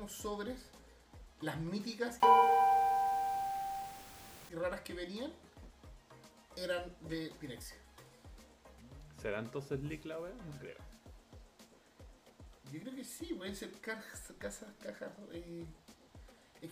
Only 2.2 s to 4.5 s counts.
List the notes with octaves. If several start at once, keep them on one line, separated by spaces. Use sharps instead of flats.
A#4 G5 B5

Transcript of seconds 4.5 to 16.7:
y raras que venían, eran de Pirexia. ¿Será entonces Leak la wea? No creo. Yo creo que sí, pueden ser cajas, casas, cajas. eh, es,